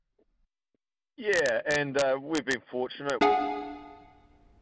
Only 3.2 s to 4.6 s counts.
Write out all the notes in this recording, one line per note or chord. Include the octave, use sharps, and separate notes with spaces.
D4 G#4 F5 F#5 G#5